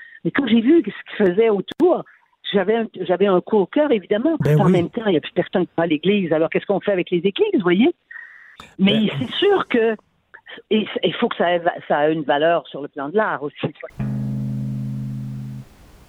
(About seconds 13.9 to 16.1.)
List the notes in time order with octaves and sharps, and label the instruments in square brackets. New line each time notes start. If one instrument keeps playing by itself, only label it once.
[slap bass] C3 G#3